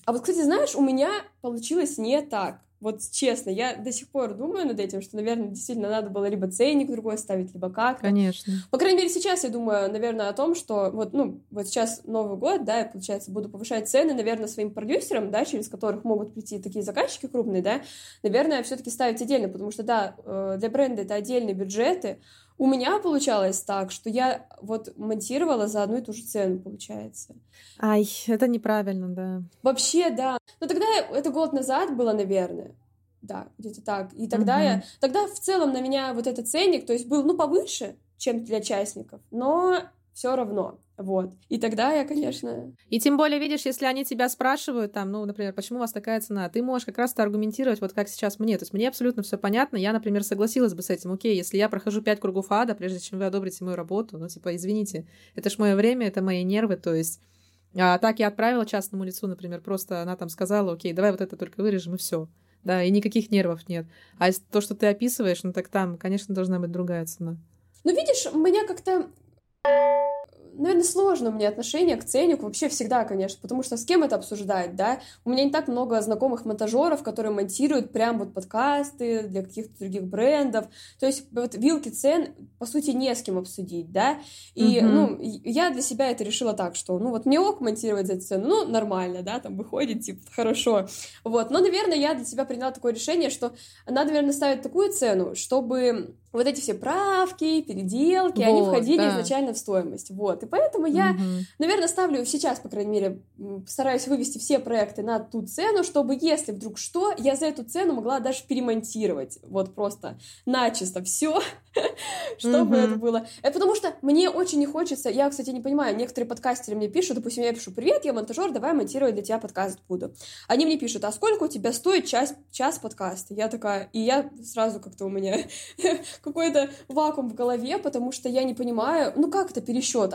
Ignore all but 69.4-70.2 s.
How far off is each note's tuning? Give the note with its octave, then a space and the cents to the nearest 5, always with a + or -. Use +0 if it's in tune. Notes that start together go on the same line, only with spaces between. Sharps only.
C#5 +35 A5 +0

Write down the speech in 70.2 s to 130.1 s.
наверное, сложно меня отношение к ценнику вообще всегда, конечно, потому что с кем это обсуждать, да? У меня не так много знакомых монтажеров, которые монтируют прям вот подкасты для каких-то других брендов. То есть вот вилки цен, по сути, не с кем обсудить, да? И, угу. ну, я для себя это решила так, что, ну, вот мне ок монтировать за эту цену, ну, нормально, да, там выходит, типа, хорошо. Вот, но, наверное, я для себя приняла такое решение, что надо, наверное, ставить такую цену, чтобы вот эти все правки, переделки, вот, они входили да. изначально в стоимость. Вот. И поэтому я, угу. наверное, ставлю сейчас, по крайней мере, стараюсь вывести все проекты на ту цену, чтобы, если вдруг что, я за эту цену могла даже перемонтировать. Вот просто начисто все, чтобы это было. Это потому что мне очень не хочется, я, кстати, не понимаю, некоторые подкастеры мне пишут, допустим, я пишу, привет, я монтажер, давай монтировать для тебя подкаст буду. Они мне пишут, а сколько у тебя стоит час, час подкаста? Я такая, и я сразу как-то у меня какой-то вакуум в голове, потому что я не понимаю, ну как это пересчет?